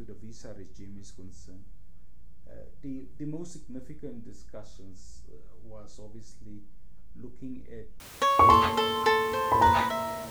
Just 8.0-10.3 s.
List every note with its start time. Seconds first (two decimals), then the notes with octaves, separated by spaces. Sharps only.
8.22 C#5
8.39 C#6
8.49 A4 C6
8.77 A4
9.06 A4
9.33 C5
9.52 B5
9.61 B4 A#5
9.90 E5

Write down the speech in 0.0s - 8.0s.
the visa regime is concerned. Uh, the, the most significant discussions uh, was obviously looking at